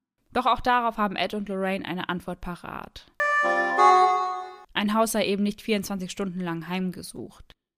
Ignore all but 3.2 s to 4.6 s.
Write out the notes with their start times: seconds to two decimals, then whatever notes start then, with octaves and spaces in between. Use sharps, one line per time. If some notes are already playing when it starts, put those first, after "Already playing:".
Already playing: D5
3.43 G3 C4 F4
3.77 F#4 G#4